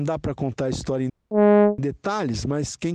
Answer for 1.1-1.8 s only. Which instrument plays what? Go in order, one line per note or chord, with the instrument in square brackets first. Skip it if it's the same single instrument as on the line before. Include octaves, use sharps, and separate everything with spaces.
[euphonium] G#3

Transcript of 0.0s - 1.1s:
dá para contar a história em